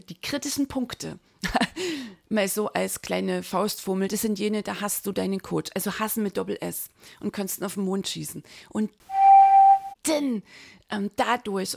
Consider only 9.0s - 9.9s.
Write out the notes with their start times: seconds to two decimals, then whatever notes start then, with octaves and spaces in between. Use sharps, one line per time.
9.10 G5